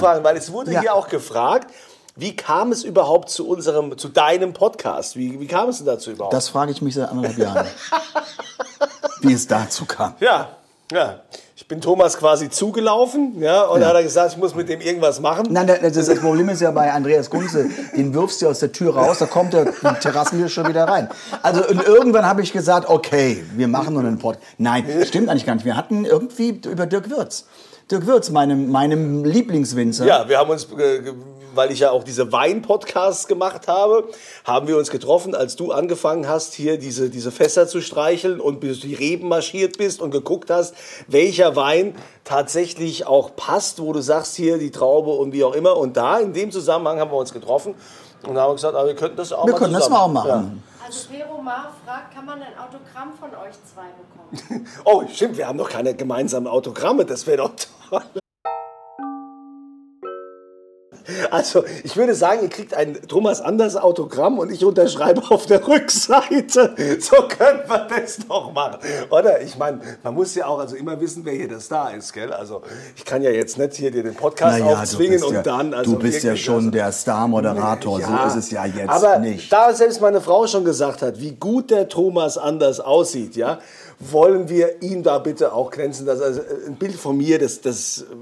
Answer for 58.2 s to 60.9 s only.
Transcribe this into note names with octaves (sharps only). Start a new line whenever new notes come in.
A#4 E5 G5 A5 A#5
C#4 D6
F#4 A#4 C#5